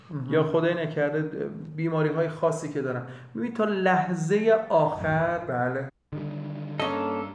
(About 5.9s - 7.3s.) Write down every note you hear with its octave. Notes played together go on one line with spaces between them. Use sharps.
D3 D#3 G3
G2 A#3 C#4 A4 D#5